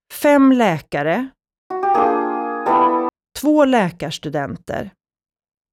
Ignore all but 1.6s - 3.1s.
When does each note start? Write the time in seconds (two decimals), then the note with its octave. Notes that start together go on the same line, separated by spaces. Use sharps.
1.70 F#4
1.83 G4
1.94 A#3 D4 F4 G#4
2.66 G3 B3 E4 A4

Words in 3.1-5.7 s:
två läkarstudenter.